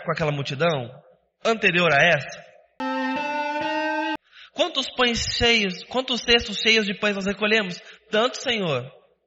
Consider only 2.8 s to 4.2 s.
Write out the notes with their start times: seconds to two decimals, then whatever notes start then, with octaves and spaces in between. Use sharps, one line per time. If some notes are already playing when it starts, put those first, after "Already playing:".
Already playing: C4 A5
3.16 D4
3.61 D#4